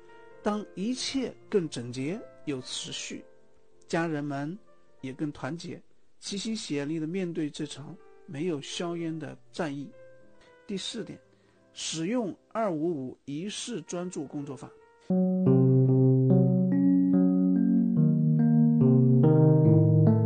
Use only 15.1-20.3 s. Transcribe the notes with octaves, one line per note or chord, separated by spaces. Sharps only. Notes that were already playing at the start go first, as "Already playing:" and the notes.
Already playing: F#3
C3
C3
F#3
C#4
F#3
A#3
D#3
A#3
C3
D#3
A2
A3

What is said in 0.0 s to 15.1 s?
当一切更整洁、有持续，家人们也更团结，齐心协力地面对这场没有硝烟的战役。第四点，使用二五五仪式专注工作法。